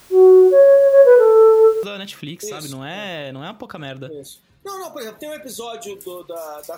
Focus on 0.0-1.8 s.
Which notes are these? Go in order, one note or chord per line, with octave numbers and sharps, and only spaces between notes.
F#4
C#5
C#5
B4
A4